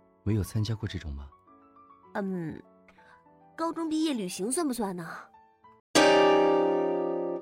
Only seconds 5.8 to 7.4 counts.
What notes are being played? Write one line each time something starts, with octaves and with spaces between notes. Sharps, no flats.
F3 C#4 D#4 G4 D5